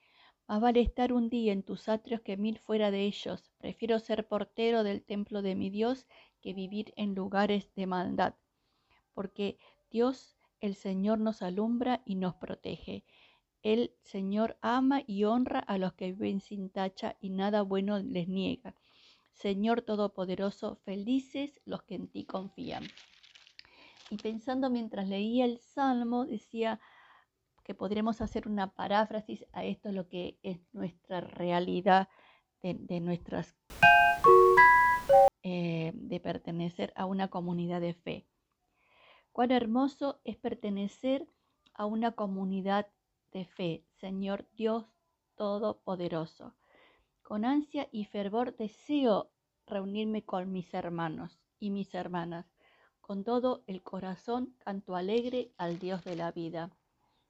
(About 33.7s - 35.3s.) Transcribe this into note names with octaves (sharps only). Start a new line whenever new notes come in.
F5 G#5 G6 D#7 F7
F#4 A#4 C#6
B5 G#6 B6
C#5 G5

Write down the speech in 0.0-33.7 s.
Más vale estar un día en tus atrios que mil fuera de ellos. Prefiero ser portero del templo de mi Dios que vivir en lugares de maldad. Porque Dios, el Señor, nos alumbra y nos protege. El Señor ama y honra a los que viven sin tacha y nada bueno les niega. Señor Todopoderoso, felices los que en ti confían. Y pensando mientras leía el Salmo, decía que podremos hacer una paráfrasis a esto, lo que es nuestra realidad de, nuestras,